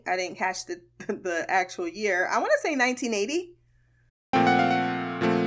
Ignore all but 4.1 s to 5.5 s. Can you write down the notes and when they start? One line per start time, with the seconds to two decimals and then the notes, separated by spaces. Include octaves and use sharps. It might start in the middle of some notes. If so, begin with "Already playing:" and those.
4.33 A#2 F3 A3 C4 G5
4.47 F#5
4.59 F5
4.70 F#5
5.21 A#2 F3 A3 C4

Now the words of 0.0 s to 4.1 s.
I didn't catch the the actual year. I want to say 1980